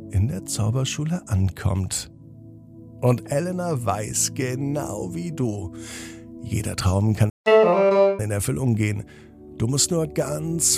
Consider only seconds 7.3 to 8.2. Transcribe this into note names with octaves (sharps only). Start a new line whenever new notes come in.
A3
F3
G3
G3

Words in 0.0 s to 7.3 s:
in der Zauberschule ankommt. Und Elena weiß genau wie du, jeder Traum kann